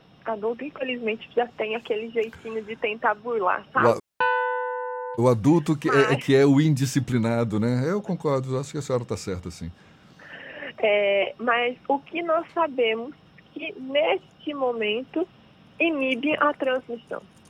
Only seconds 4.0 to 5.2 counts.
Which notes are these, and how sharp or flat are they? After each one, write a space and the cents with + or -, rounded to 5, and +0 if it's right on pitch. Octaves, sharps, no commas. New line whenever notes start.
B4 +15 A5 +25